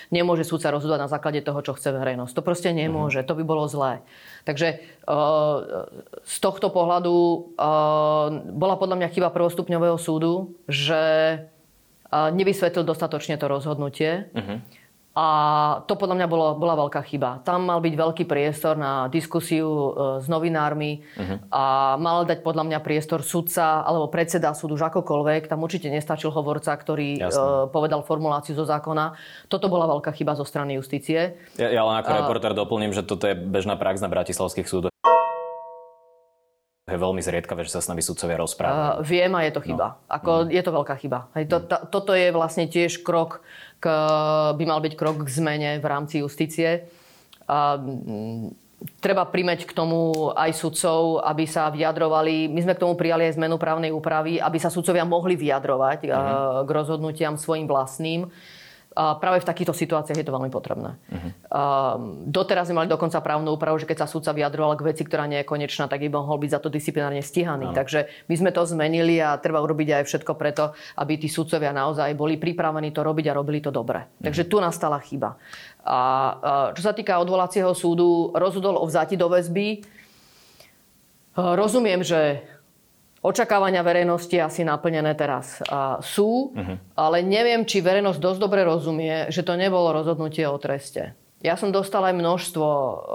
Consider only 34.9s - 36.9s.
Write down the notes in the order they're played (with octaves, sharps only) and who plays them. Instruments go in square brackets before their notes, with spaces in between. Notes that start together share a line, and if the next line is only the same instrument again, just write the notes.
[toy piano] B4 E5 A#5 C#6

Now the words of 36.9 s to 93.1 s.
Je veľmi zriedkavé, že sa s nami sudcovia rozprávajú. Uh, viem a je to chyba. No. Ako, uh-huh. Je to veľká chyba. Hej, to, to, toto je vlastne tiež krok k, by mal byť krok k zmene v rámci justície a, mm, treba primeť k tomu aj sudcov, aby sa vyjadrovali. My sme k tomu prijali aj zmenu právnej úpravy, aby sa sudcovia mohli vyjadrovať uh-huh. k rozhodnutiam svojim vlastným. Práve v takýchto situáciách je to veľmi potrebné. Uh-huh. doteraz sme mali dokonca právnu úpravu, že keď sa sudca vyjadroval k veci, ktorá nie je konečná, tak by mohol byť za to disciplinárne stíhaný. Uh-huh. Takže my sme to zmenili a treba urobiť aj všetko preto, aby tí sudcovia naozaj boli pripravení to robiť a robili to dobre. Uh-huh. Takže tu nastala chyba. A čo sa týka odvolacieho súdu, rozhodol o vzati do väzby. Rozumiem, že Očakávania verejnosti asi naplnené teraz sú, uh-huh. ale neviem, či verejnosť dosť dobre rozumie, že to nebolo rozhodnutie o treste. Ja som dostal aj množstvo